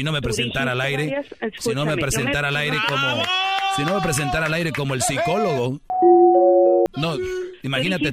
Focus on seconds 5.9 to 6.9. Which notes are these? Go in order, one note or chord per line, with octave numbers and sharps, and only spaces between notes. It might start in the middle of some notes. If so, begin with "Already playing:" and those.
Already playing: F#5
F4
C#5
A#4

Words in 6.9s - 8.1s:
no, imagínate